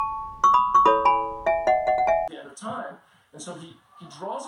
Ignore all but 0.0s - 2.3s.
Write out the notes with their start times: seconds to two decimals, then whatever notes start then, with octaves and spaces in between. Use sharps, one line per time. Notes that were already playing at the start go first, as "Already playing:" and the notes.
Already playing: A5 C#6
0.44 C#6 E6
0.54 B5 D#6
0.75 C#6 E6
0.86 E4 A4 C#5 B5 D#6
1.05 G#5 B5
1.46 E5 G#5
1.67 D#5 F#5
1.87 D#5 F#5
1.98 F#5
2.07 E5 G#5